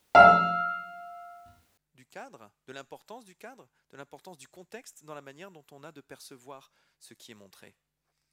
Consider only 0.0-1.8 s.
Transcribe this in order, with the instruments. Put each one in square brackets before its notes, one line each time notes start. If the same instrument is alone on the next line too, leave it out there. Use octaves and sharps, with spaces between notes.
[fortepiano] F5 E6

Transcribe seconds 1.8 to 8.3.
du cadre, de l'importance du cadre, de l'importance du contexte dans la manière dont on a de percevoir ce qui est montré.